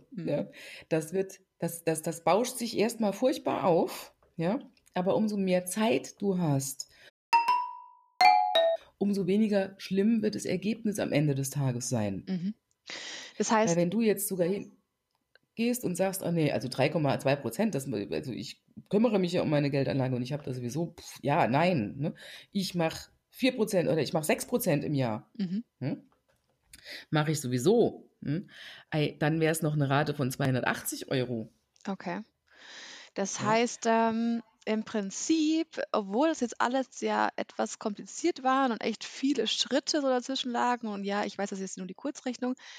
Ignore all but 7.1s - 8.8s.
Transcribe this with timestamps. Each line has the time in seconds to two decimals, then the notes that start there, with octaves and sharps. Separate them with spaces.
7.33 A#5
7.48 B5
8.21 F#5
8.25 G#5
8.55 E5